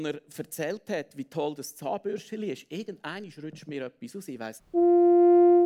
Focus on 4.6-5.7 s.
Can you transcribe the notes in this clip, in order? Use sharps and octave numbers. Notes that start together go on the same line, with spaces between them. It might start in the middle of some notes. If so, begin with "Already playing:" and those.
F4